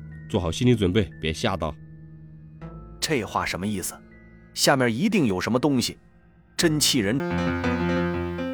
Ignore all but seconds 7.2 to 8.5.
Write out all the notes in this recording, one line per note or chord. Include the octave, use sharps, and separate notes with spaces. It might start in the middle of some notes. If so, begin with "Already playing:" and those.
Already playing: F3
F2
C4
F2
F2 B3
F3
C4
F3
F2
C4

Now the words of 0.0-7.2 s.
做好心理准备，别吓到。”这话什么意思？下面一定有什么东西，真气人！